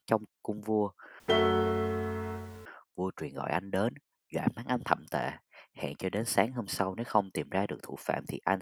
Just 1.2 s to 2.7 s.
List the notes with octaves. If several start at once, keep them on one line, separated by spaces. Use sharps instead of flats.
F#2 A3 F#4 E5 G7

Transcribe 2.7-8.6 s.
Vua truyền gọi anh đến, dọa mắng anh thậm tệ, hẹn cho đến sáng hôm sau nếu không tìm ra được thủ phạm thì anh